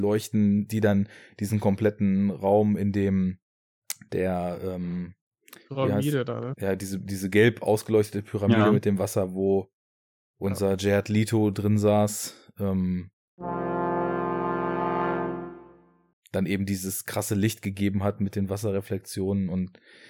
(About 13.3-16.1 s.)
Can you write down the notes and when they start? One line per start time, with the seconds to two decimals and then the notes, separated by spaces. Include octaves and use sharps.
13.41 C2 F3